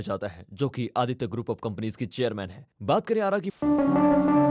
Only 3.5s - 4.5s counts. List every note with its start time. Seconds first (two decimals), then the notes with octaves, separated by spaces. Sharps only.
3.62 D2 D4
3.78 C#4
3.87 D3 F#3
3.96 D4
4.11 D2 C#4
4.28 D4
4.35 C#3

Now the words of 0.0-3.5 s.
जाता है, जो कि आदित्य ग्रुप ऑफ़ कंपनीज़ की चेयरमैन है। बात करें आरा की